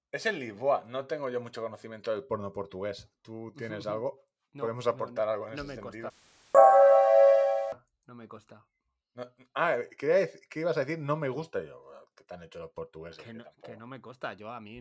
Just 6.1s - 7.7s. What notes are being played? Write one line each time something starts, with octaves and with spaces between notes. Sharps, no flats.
C#5 D#5 E5 G5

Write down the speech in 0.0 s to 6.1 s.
Es en Lisboa, no tengo yo mucho conocimiento del porno portugués. ¿Tú tienes algo? No, ¿Podemos no, aportar algo en no ese me sentido?